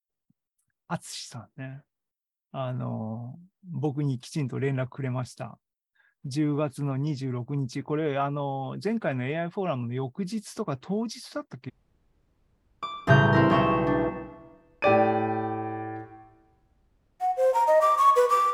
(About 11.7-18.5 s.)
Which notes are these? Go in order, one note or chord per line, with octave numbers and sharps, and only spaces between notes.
D6
B1 A2 C#3 G3 A#5 G6
C4 E4 A#4
B1 G5 C#6 E7
D4
A2 G4 D5 D#7
F#5
C5
A#5
D#5
D6
C#6
B4
D6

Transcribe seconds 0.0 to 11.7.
あつしさんね。あの、僕にきちんと連絡くれました。10月の26日。これ、あの、前回の AI フォーラムの翌日とか当日だったっけ？